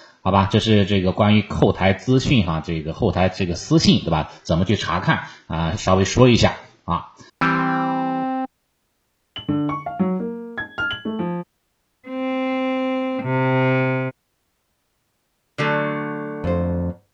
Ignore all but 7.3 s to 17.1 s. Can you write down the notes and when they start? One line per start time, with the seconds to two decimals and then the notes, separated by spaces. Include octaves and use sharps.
7.41 E3 G3 C4
9.36 F#7
9.48 D3
9.69 C#6
9.86 F5
9.99 F#3
10.20 A#3
10.58 G#6
10.78 F6
10.91 F#7
11.05 A3
11.19 F3
12.08 C4
13.22 C3
15.58 D3 F#3 A3
16.44 F2 C5